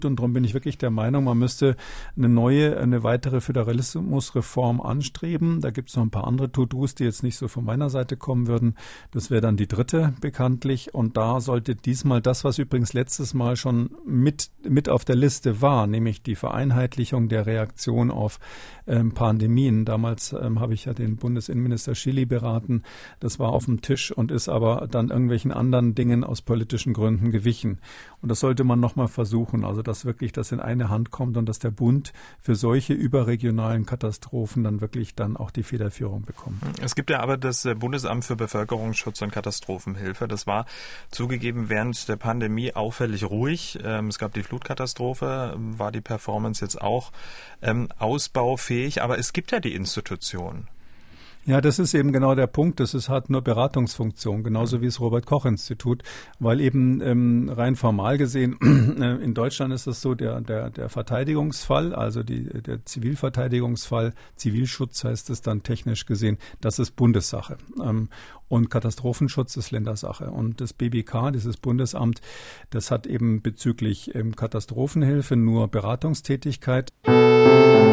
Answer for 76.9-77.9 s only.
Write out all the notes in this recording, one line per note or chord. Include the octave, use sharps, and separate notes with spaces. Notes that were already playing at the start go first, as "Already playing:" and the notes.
B2 A4
C3
A2